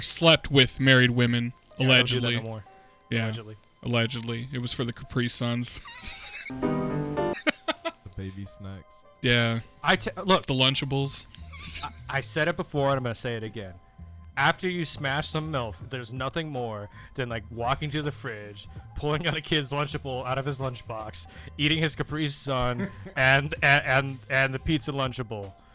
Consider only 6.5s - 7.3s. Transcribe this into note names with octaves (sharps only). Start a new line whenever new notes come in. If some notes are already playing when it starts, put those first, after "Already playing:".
Already playing: C3
D#3 G3 B3 D#4
D3
G3 D4 F4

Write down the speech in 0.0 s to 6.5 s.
slept with married women. Yeah, I don't do that allegedly, no yeah, Allegedly. allegedly, it was for the Capri Suns.